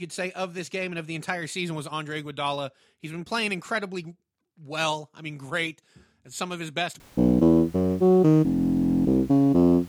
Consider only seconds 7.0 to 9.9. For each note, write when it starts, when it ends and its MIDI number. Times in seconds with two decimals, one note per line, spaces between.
7.17 7.39 35
7.41 7.63 40
7.74 7.95 42
8.01 8.19 54
8.24 8.44 51
8.44 9.04 29
9.07 9.21 36
9.30 9.50 49
9.54 9.78 41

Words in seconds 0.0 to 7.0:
you could say, of this game and of the entire season was Andre Iguodala. He's been playing incredibly well. I mean, great. Some of his best